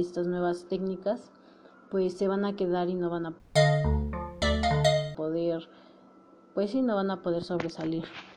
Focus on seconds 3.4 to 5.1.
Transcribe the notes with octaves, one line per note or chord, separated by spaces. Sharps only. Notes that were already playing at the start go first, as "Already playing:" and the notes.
D3 D#5 F5
D2
F3
D2 D5 E5
D#5 F5
D3
D#5 F5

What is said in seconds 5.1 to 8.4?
poder, pues sí, no van a poder sobresalir